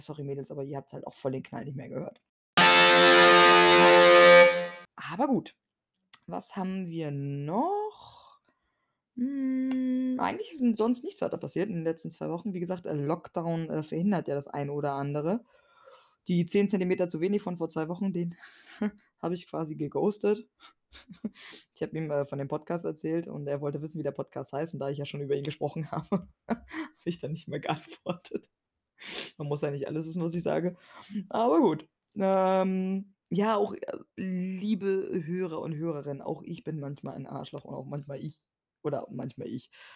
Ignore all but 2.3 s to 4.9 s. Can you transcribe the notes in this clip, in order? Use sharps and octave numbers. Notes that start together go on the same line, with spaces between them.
F3 A4